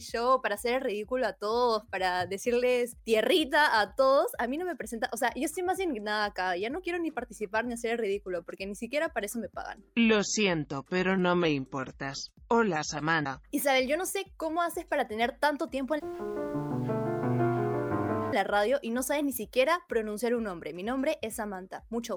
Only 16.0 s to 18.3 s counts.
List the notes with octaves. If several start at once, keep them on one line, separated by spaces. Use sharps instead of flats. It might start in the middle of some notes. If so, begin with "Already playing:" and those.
F4
G#3
D4
D3
B2
A3
F4
B2
F4
G#3
D4
G#2
A3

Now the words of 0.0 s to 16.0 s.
show para hacer el ridículo a todos, para decirles tierrita a todos, a mí no me presenta. O sea, yo estoy más indignada acá. Ya no quiero ni participar ni hacer el ridículo, porque ni siquiera para eso me pagan. Lo siento, pero no me importas. Hola, Samana. Isabel, yo no sé cómo haces para tener tanto tiempo en